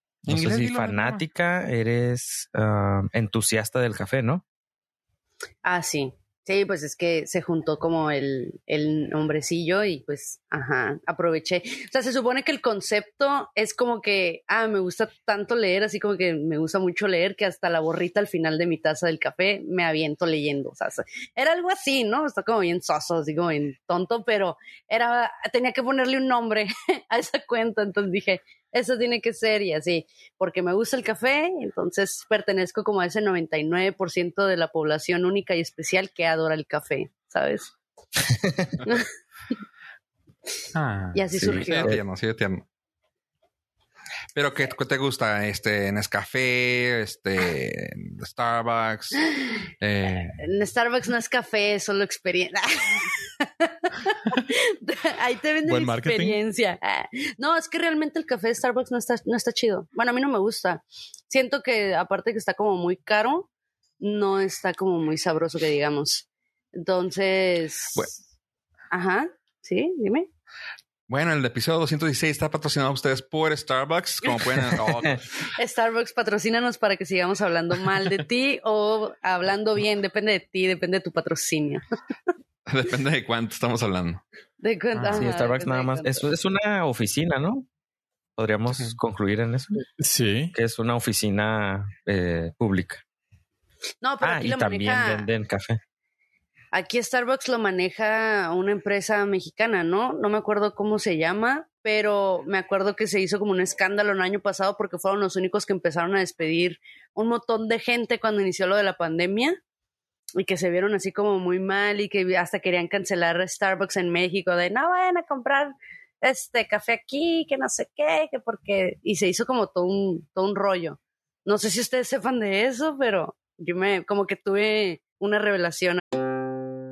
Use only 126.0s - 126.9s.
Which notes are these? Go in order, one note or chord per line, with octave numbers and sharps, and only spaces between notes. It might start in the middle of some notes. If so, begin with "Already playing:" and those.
C3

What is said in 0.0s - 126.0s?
no Inglés, sé si fanática, eres entusiasta del café, ¿no? Ah, sí. Sí, pues es que se juntó como el, el hombrecillo y pues, ajá, aproveché. O sea, se supone que el concepto es como que, ah, me gusta tanto leer, así como que me gusta mucho leer, que hasta la borrita al final de mi taza del café me aviento leyendo. O sea, se- era algo así, ¿no? Está como bien soso, así como bien tonto, pero era, tenía que ponerle un nombre a esa cuenta. Entonces dije, eso tiene que ser y así, porque me gusta el café, entonces pertenezco como a ese 99% de la población única y especial que adora el café, ¿sabes? Ah, Y así sí, surgió. Sí, tierno, sí, tierno. Pero ¿qué, qué te gusta? Este, Nescafé, este, Starbucks. Eh, En Starbucks no es café, es solo experiencia. Ahí te venden marketing. experiencia. No, es que realmente el café de Starbucks no está, no está chido. Bueno, a mí no me gusta. Siento que aparte que está como muy caro, no está como muy sabroso que digamos. Entonces, Bueno. ajá, sí, dime. bueno, el episodio 216 está patrocinado a ustedes por Starbucks. Como pueden, oh, Starbucks, patrocínanos para que sigamos hablando mal de ti o hablando bien. Depende de ti, depende de tu patrocinio. depende de cuánto estamos hablando. De cuenta, Ah, Sí, Starbucks nada más. cuánto. Es, es una oficina, ¿no? Podríamos Sí. concluir en eso, Sí. que es una oficina eh, pública. No, pero Ah, aquí y lo también maneja. venden café. Aquí Starbucks lo maneja una empresa mexicana, ¿no? No me acuerdo cómo se llama, pero me acuerdo que se hizo como un escándalo el año pasado porque fueron los únicos que empezaron a despedir un montón de gente cuando inició lo de la pandemia y que se vieron así como muy mal y que hasta querían cancelar Starbucks en México de no vayan a comprar este café aquí, que no sé qué, que porque y se hizo como todo un todo un rollo. No sé si ustedes sepan de eso, pero yo me como que tuve una revelación